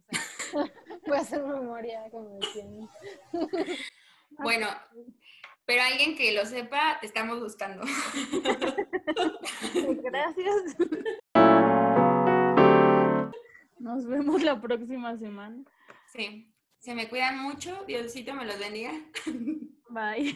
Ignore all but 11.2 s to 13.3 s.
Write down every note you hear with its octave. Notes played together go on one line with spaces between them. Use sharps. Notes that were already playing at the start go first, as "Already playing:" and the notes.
A#2 F#3 A3 C#4 E4
F4
C#3 F#3 B3
F#4
D3 F#3 A3 C4 G4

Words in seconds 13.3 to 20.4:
Nos vemos la próxima semana. Sí, se me cuidan mucho, Diosito me los bendiga. Bye.